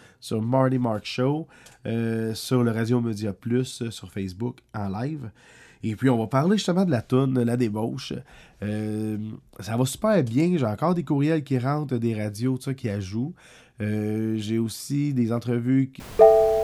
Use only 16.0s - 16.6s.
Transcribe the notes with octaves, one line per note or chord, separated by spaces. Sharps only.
A4 E5 G5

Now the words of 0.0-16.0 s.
sur Marty Mark Show, sur le Radio Media Plus, sur Facebook, en live. Et puis, on va parler justement de la toune, la débauche. Euh, ça va super bien. J'ai encore des courriels qui rentrent, des radios, tout ça, qui ajoutent. Euh, j'ai aussi des entrevues.